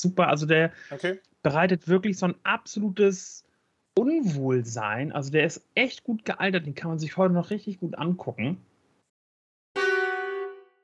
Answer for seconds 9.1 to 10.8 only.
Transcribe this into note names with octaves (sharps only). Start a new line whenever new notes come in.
B3 F#4 G4